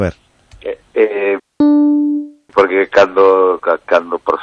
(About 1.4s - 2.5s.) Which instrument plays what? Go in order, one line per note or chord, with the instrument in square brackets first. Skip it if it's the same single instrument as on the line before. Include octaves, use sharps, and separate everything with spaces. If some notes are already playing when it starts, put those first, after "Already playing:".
[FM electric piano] D4